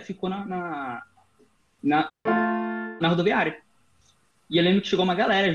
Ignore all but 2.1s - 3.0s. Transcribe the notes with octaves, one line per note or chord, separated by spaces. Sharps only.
A3 F4